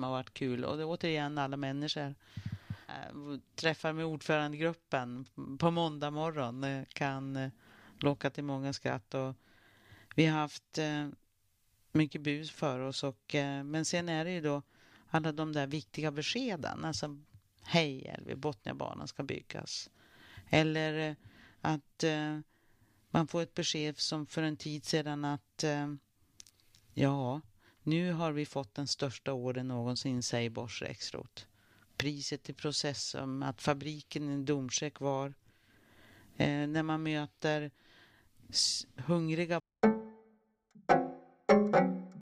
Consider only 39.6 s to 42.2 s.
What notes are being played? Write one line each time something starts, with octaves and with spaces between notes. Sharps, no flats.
A2 A3
E3 C4 C#4 F4 F#4 C#5
G#2 G3 C#5 C6 C#6
E3 F#3 C4 C#4